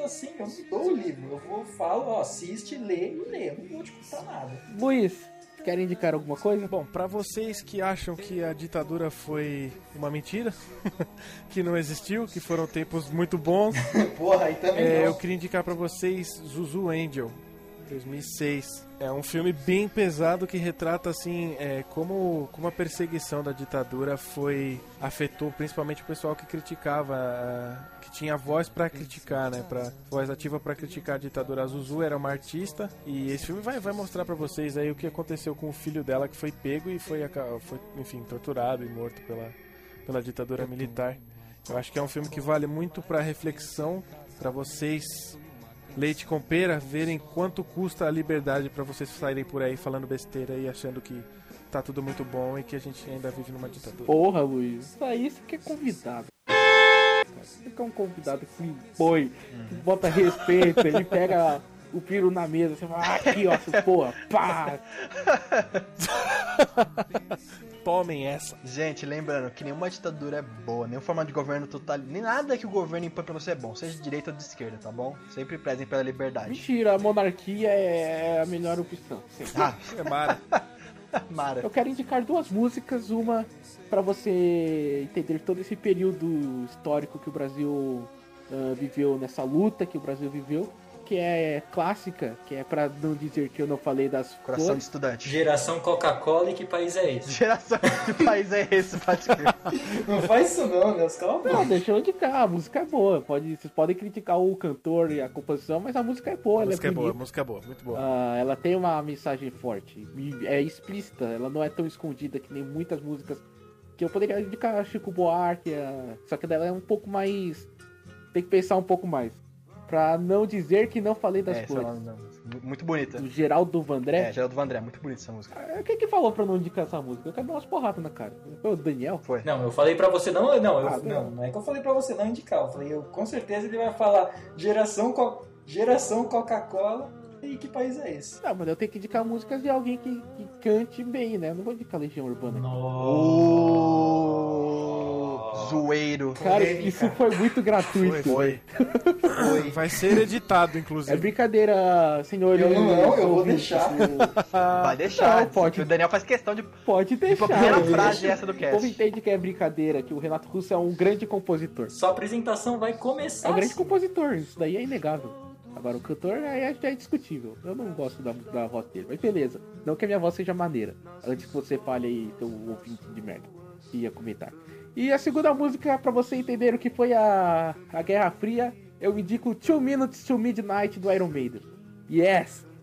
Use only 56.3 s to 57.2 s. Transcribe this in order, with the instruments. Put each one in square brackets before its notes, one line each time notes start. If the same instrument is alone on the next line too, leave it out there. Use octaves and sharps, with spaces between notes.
[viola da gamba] A4 [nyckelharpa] C5 G#5